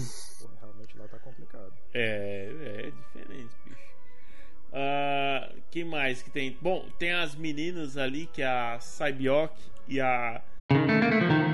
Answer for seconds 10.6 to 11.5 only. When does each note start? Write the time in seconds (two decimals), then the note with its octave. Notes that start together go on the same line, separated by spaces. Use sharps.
10.71 C#3
10.75 D#3
10.89 A3
11.02 A#3
11.12 A3
11.21 F3
11.30 D#3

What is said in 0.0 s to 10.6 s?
porra, realmente lá tá complicado. É, é diferente, bicho. Ah, quem mais que tem? Bom, tem as meninas ali, que é a Saibyok e a